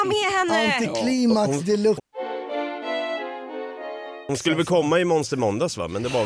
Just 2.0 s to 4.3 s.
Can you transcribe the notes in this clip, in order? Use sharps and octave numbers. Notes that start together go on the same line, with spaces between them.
A#3 D4 F#4 A4 C5
D4 F4 A4 D5
B3 D4 F4 E5
C4 F4 G#4
C4 D#4 F#4 A4
C#4 F4 A4 D#5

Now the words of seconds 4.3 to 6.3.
hon skulle väl alltså. komma i Monster Måndags va? Men det var